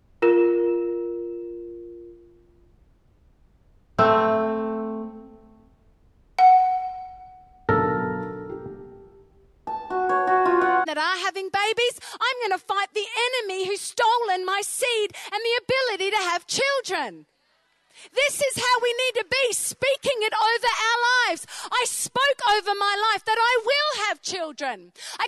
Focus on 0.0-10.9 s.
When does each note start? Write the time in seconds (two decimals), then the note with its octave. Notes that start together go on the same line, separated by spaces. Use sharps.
0.22 F4 A#4 E7
3.98 A3 C4
6.39 F#5
7.69 B1 D3 A4 A#4 A#5
8.50 G4
9.67 A5
9.90 F#4
10.09 C#5
10.27 F#4
10.45 F4
10.61 F#5